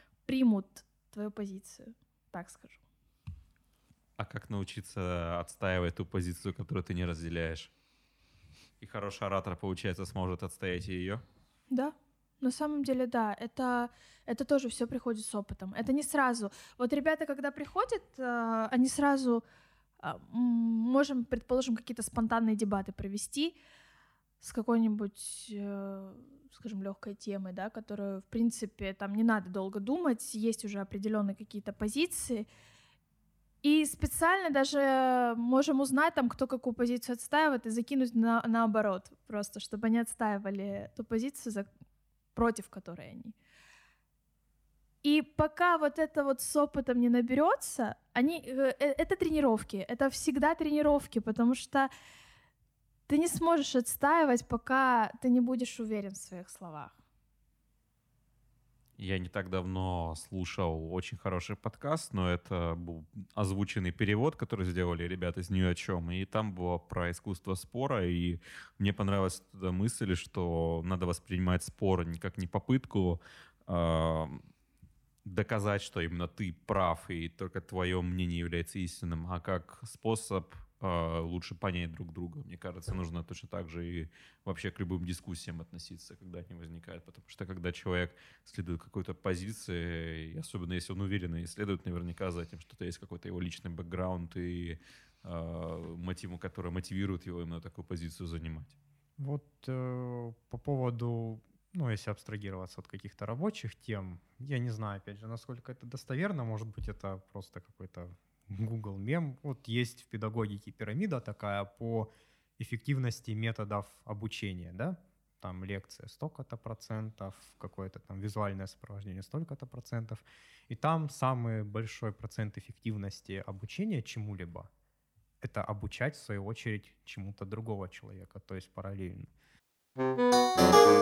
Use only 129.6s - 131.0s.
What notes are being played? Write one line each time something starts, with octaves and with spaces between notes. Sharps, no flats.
C3
B3
F#4
F2 F#3 D4
A#3 D4 G#4
G#2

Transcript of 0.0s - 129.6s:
примут твою позицию, так скажу. А как научиться отстаивать ту позицию, которую ты не разделяешь? И хороший оратор, получается, сможет отстоять ее? Да, на самом деле, да, это, это тоже все приходит с опытом. Это не сразу. Вот ребята, когда приходят, э, они сразу э, можем, предположим, какие-то спонтанные дебаты провести, с какой-нибудь, э, скажем, легкой темой, да, которую, в принципе, там не надо долго думать, есть уже определенные какие-то позиции, и специально даже можем узнать, там, кто какую позицию отстаивает, и закинуть на, наоборот, просто, чтобы они отстаивали ту позицию, за, против которой они. И пока вот это вот с опытом не наберется, они, э, э, это тренировки, это всегда тренировки, потому что ты не сможешь отстаивать, пока ты не будешь уверен в своих словах. Я не так давно слушал очень хороший подкаст, но это был озвученный перевод, который сделали ребята из Нью о чем, и там было про искусство спора, и мне понравилась эта мысль, что надо воспринимать спор не как не попытку э, доказать, что именно ты прав и только твое мнение является истинным, а как способ лучше понять друг друга. Мне кажется, нужно точно так же и вообще к любым дискуссиям относиться, когда они возникают. Потому что когда человек следует какой-то позиции, и особенно если он уверенно и наверняка за этим что-то есть какой-то его личный бэкграунд и э, мотиву, который мотивирует его именно такую позицию занимать. Вот э, по поводу ну, если абстрагироваться от каких-то рабочих тем, я не знаю, опять же, насколько это достоверно, может быть, это просто какой-то Google мем. Вот есть в педагогике пирамида такая по эффективности методов обучения, да? Там лекция столько-то процентов, какое-то там визуальное сопровождение столько-то процентов. И там самый большой процент эффективности обучения чему-либо— это обучать, в свою очередь, чему-то другого человека, то есть параллельно.